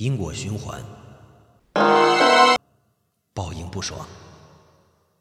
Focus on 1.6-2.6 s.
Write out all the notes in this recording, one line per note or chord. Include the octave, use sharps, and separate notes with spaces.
D#3 G#3 D#4 F4 F#5 C6 E6
B3 A#4 C5 E5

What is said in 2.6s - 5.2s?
报应不爽。